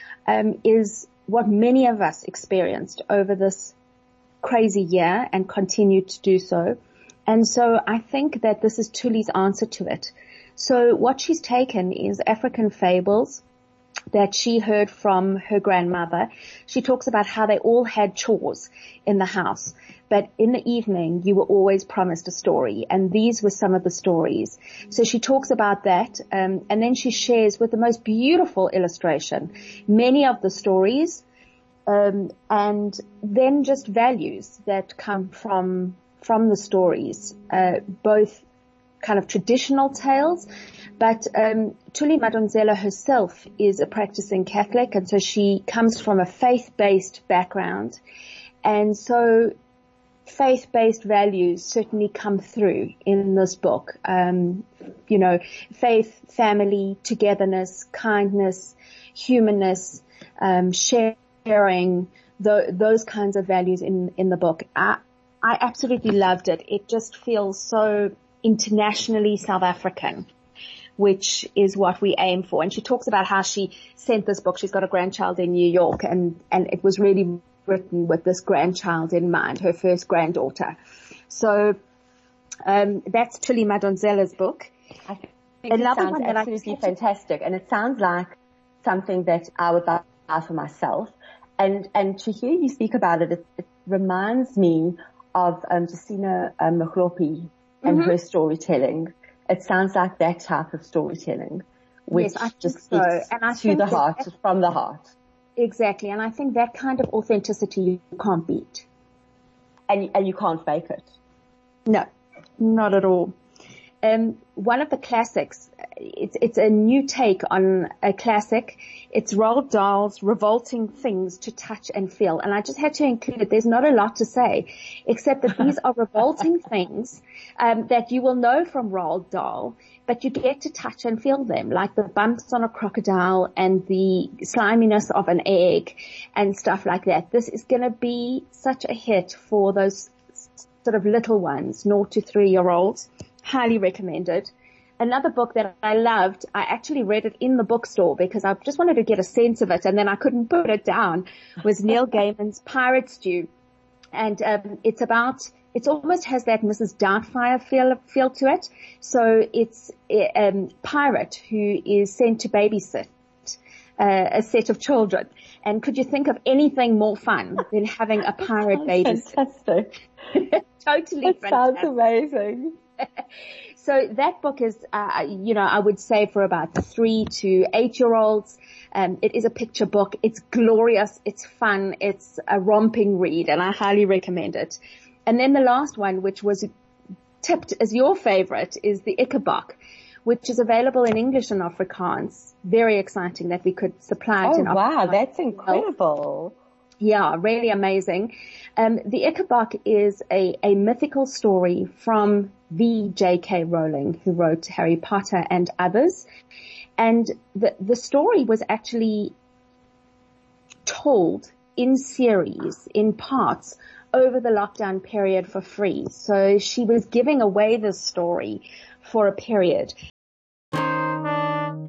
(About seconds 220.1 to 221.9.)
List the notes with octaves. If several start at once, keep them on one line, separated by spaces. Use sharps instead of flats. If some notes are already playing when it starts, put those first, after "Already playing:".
D#3 C#4 D#4 C5
D4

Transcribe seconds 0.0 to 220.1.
um, is what many of us experienced over this crazy year and continue to do so. And so I think that this is Thuli's answer to it. So what she's taken is African fables, that she heard from her grandmother. She talks about how they all had chores in the house, but in the evening you were always promised a story, and these were some of the stories. So she talks about that, um, and then she shares with the most beautiful illustration many of the stories, um, and then just values that come from from the stories, uh, both kind of traditional tales but um, Thuli Madonsela herself is a practicing Catholic, and so she comes from a faith-based background, and so faith-based values certainly come through in this book. Um, you know, faith, family, togetherness, kindness, humanness, um, sharing, the, those kinds of values in in the book. I, I absolutely loved it. It just feels so internationally South African which is what we aim for. And she talks about how she sent this book. She's got a grandchild in New York and, and it was really written with this grandchild in mind, her first granddaughter. So, um, that's Thuli Madonsela's book. I think Another sounds one that absolutely fantastic and it sounds like something that I would buy for myself. And, and to hear you speak about it, it, it reminds me of, um, Justina um, and mm-hmm. her storytelling it sounds like that type of storytelling, which yes, just so. and I to the heart, that, from the heart. Exactly, and I think that kind of authenticity you can't beat. And, and you can't fake it. No, not at all. Um, one of the classics, it's, it's a new take on a classic. It's Roald Dahl's Revolting Things to Touch and Feel. And I just had to include it. There's not a lot to say, except that these are revolting things um, that you will know from Roald Dahl, but you get to touch and feel them, like the bumps on a crocodile and the sliminess of an egg and stuff like that. This is going to be such a hit for those sort of little ones, 0 to 3 year olds highly recommended. Another book that I loved, I actually read it in the bookstore because I just wanted to get a sense of it and then I couldn't put it down, was Neil Gaiman's Pirate Stew. And um, it's about, it almost has that Mrs. Doubtfire feel, feel to it. So it's a um, pirate who is sent to babysit uh, a set of children. And could you think of anything more fun than having a pirate baby? Fantastic. totally That fantastic. sounds amazing. So that book is, uh, you know, I would say for about three to eight year olds. Um, it is a picture book. It's glorious. It's fun. It's a romping read and I highly recommend it. And then the last one, which was tipped as your favorite is the Ickabog, which is available in English and Afrikaans. Very exciting that we could supply it Oh in wow, that's incredible. Yeah, really amazing. Um, the Ickabog is a, a mythical story from the J.K. Rowling, who wrote Harry Potter and others. And the, the story was actually told in series, in parts, over the lockdown period for free. So she was giving away this story for a period.